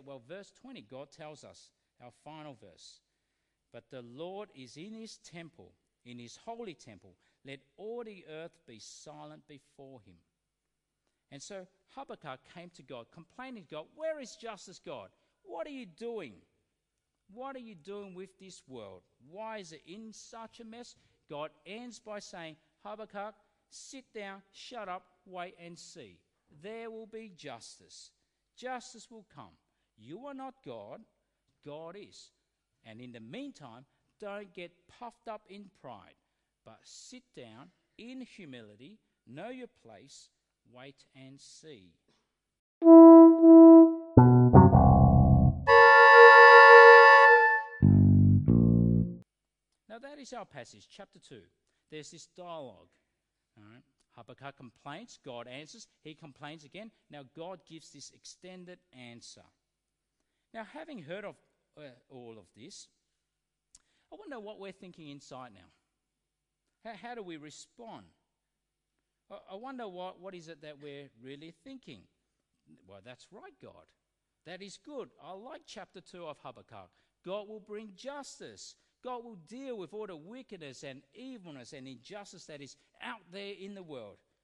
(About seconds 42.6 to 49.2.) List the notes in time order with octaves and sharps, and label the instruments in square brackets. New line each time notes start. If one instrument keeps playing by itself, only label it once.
[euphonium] E4
E4
[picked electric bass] B2
E2 G2 C3 F#3
E1 C2
[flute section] A#4 [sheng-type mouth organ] C#5 B5 [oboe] A5
[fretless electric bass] G1
A#1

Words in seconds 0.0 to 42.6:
Well, verse 20, God tells us, our final verse. But the Lord is in his temple, in his holy temple. Let all the earth be silent before him. And so Habakkuk came to God, complaining to God, Where is justice, God? What are you doing? What are you doing with this world? Why is it in such a mess? God ends by saying, Habakkuk, sit down, shut up, wait and see. There will be justice. Justice will come. You are not God, God is. And in the meantime, don't get puffed up in pride, but sit down in humility, know your place, wait and see.